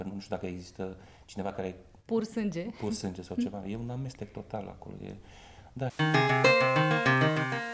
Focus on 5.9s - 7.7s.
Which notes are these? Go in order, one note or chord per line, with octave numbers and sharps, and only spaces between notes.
D#3
C3 G#4
C3
A#3 C5
C3
D#3
A#3
C3
D#3
C3
A#3